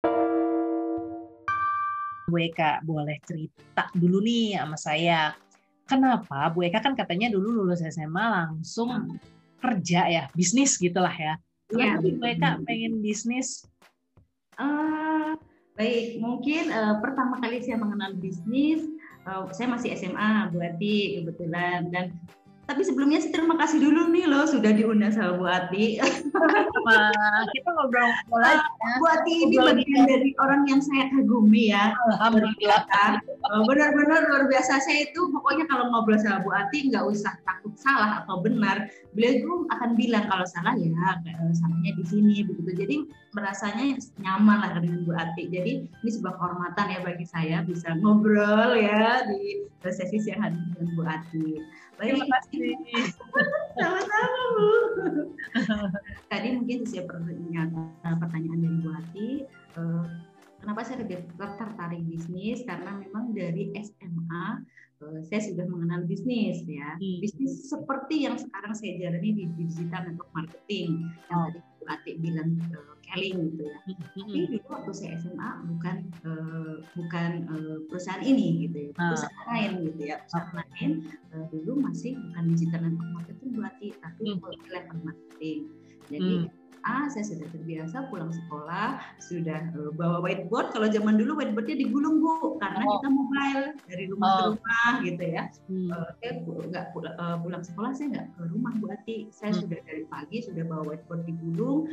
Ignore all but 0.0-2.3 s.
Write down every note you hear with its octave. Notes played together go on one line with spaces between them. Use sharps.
E4 A#4 D5 F5
D6 G6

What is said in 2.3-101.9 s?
Bu Eka boleh cerita dulu nih sama saya. Kenapa Bu Eka kan katanya dulu lulus SMA langsung hmm. kerja ya, bisnis gitulah ya. Kenapa ya, Bu Eka pengen bisnis? Uh, baik, mungkin uh, pertama kali saya mengenal bisnis uh, saya masih SMA Bu Ati kebetulan dan tapi sebelumnya terima kasih dulu nih loh sudah diundang sama Bu Ati. kita ngobrol mulai. Uh, Bu Ati ini bagian dari orang yang saya kagumi ya. Alhamdulillah. Uh, Benar-benar luar biasa. Saya itu pokoknya kalau ngobrol sama Bu Ati nggak usah takut salah atau benar. Beliau itu akan bilang kalau salah ya salahnya di sini begitu. Jadi merasanya nyaman lah dengan Bu Ati. Jadi ini sebuah kehormatan ya bagi saya bisa ngobrol ya di sesi siang hari dengan Bu Ati. Baik, Terima kasih. Sama-sama Bu. Tadi mungkin sesuai pertanyaan, pertanyaan dari Bu Ati, uh, kenapa saya lebih tertarik bisnis? Karena memang dari SMA uh, saya sudah mengenal bisnis ya. Hmm. Bisnis seperti yang sekarang saya jalani di digital network marketing yang tadi Ati bilang uh, Keling gitu ya. Hmm. Tapi dulu waktu saya SMA bukan uh, bukan uh, perusahaan ini gitu ya, ah. perusahaan uh. lain gitu ya, perusahaan uh. lain uh, dulu masih bukan digital network marketing berarti tapi hmm. level marketing. Jadi hmm SMA saya sudah terbiasa pulang sekolah sudah uh, bawa whiteboard kalau zaman dulu whiteboardnya digulung bu karena oh. kita mobile dari rumah oh. ke rumah gitu ya hmm. uh, saya nggak pulang, uh, pulang sekolah saya nggak ke rumah bu Ati saya hmm. sudah dari pagi sudah bawa whiteboard digulung